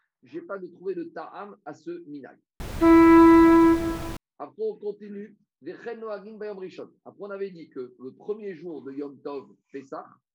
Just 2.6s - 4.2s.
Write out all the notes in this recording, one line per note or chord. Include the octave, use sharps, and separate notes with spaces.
E4